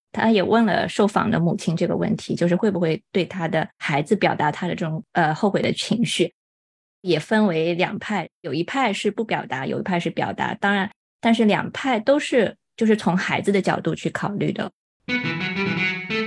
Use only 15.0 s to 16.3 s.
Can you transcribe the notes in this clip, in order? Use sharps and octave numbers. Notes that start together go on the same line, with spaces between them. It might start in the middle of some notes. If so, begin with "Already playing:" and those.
B3
E3
F#3
G3
E3
F#3
A3